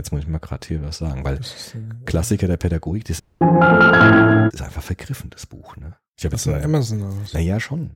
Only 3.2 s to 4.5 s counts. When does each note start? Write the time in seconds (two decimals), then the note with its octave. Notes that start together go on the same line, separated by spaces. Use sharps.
3.41 F3 G#5
3.62 F6
3.71 A3
3.81 F6
3.93 G#6
4.00 A2 F6
4.31 A2